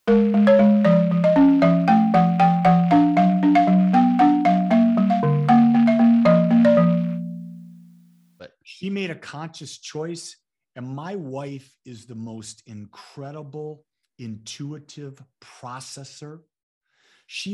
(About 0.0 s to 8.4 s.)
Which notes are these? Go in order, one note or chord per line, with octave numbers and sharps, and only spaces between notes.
G#3 A#4
G#3
C#5
G#3
F3 D5
F3
D#5
C#4
F3 E5
A3 G5
F3 F#5
F3 G5
F3 F#5
D4 F5
F#3 F5
D4
F5
F#3
B3 G5
D4 F#5
F#3 F5
A#3 E5
G3
F5
D3
A#3 F#5
A#3
E5
A#3
F3 D#5
A#3
D5
F3